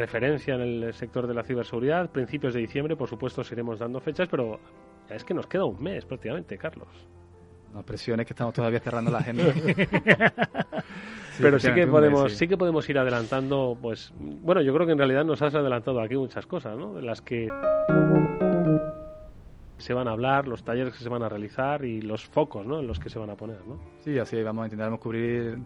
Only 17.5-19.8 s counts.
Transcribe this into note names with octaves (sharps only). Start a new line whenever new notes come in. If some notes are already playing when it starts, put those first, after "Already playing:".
Already playing: C#4
D#5
D#3 F#3 C#4
A4
F#3 D#4
F3
D#3 D#5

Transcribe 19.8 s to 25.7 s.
se van a hablar, los talleres que se van a realizar y los focos, ¿no? En los que se van a poner, ¿no? Sí, así vamos a intentar cubrir